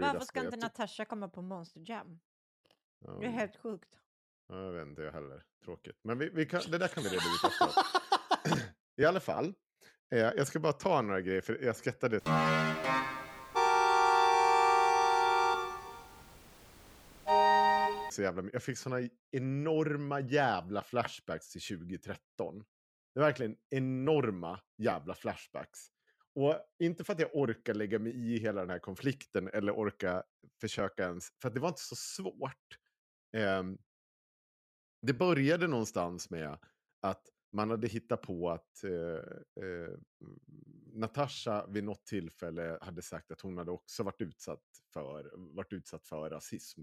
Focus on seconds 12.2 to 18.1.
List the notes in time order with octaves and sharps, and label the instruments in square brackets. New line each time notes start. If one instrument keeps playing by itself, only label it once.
[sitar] D#2
C3
[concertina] F#4 G4 A#4 A5 D6
[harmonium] G#3 D#5 G5 [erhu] A#5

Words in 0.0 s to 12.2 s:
Varför ska inte jag ty- Natasha komma på Monster Jam? Ja, Det är helt sjukt. ja, Jag vet inte jag heller. Tråkigt. Men vi, vi kan, det där kan vi reda ut. I alla fall. Eh, jag ska bara ta några grejer, för jag skrattade